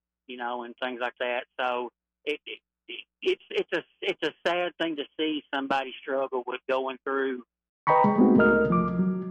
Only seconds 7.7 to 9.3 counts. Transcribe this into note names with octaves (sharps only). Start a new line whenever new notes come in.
B4 D#5 G5 A#5 B5 C#6
G#3
G#3 A3 B3 C4 D#4 F#4
C#2 A3 A#4 D#5 F6
C2 F3 D6
F#3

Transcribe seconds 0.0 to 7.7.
you know, and things like that. So it, it, it's it's a it's a sad thing to see somebody struggle with going through